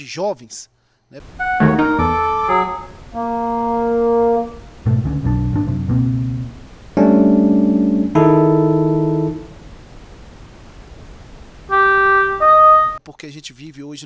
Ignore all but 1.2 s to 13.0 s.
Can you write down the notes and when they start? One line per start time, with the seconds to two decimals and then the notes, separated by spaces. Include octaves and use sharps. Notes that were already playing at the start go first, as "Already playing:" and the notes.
1.40 F#5
1.60 D#2 D#3 A3 F#4 C#5
1.79 D#4 A#4
1.98 E2 A4 D6
2.48 F#3 G#4
3.14 A#3
4.86 G#2 B2 A3
5.04 C#2 D3 C#4
5.23 B1 F#2 D#3 D4
5.53 G#1 D4
5.67 F#2 C3
5.88 C#2 B2 A#3 C4
6.97 G3 A3 C#4 D4
8.15 D#3 D#4 E4 G#4 A4
11.71 G4
12.41 D#5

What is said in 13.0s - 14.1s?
Porque a gente vive hoje